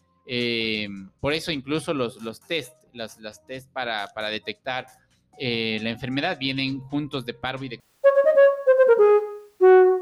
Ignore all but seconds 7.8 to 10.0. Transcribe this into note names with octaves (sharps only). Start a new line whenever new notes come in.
C#5
C#5
D#5
C#5
C5
C5
A#4
G#4
F#4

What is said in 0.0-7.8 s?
Eh, por eso incluso los, los test, los, los test para, para detectar eh, la enfermedad vienen juntos de parvo y de